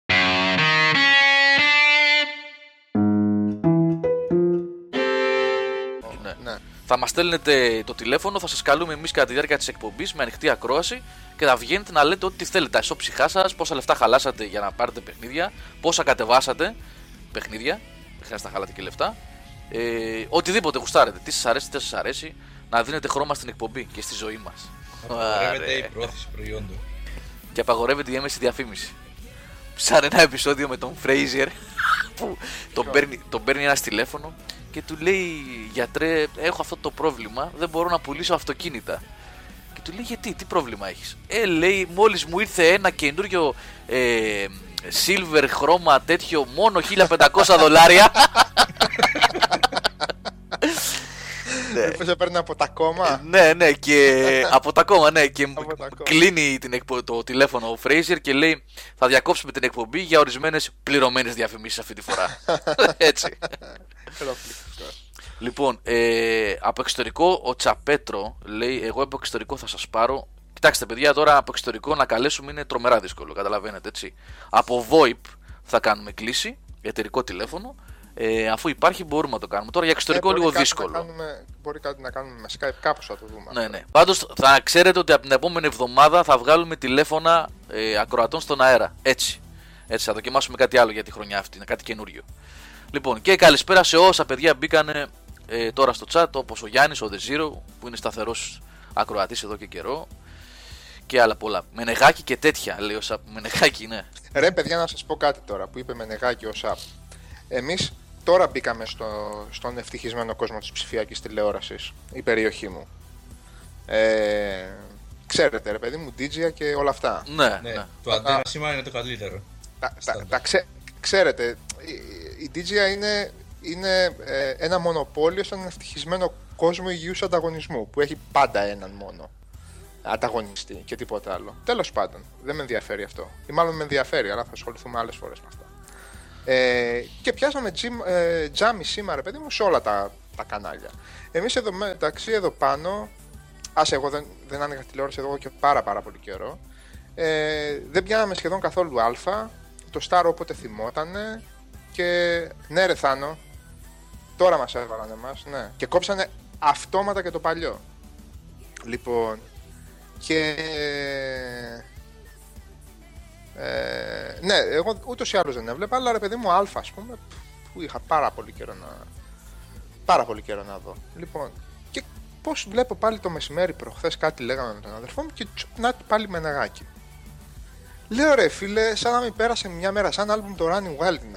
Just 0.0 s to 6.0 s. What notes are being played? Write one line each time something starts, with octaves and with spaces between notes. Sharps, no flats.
F#2
D#3
C#4
D4
G#2
E3
B4
F3
C4 G4 A4